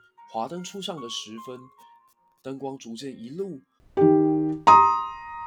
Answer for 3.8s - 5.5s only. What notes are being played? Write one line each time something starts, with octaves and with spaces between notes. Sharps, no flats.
D#3 G4
A#5 C6 D#6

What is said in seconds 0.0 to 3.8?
华灯初上的时分，灯光逐渐一路